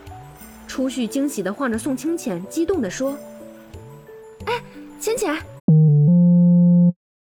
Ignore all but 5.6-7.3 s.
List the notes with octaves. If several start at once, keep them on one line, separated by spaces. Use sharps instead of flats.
D#3
D3
F3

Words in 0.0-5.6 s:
初旭惊喜地晃着宋清浅，激动地说：“哎，浅浅，